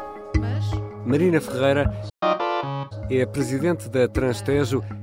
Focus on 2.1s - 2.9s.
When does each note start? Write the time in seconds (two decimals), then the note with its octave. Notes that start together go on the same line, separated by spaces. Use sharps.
2.22 F#3 D#4 F4 D5 D#5 G5
2.40 F4 A4 B4 D5
2.63 C#3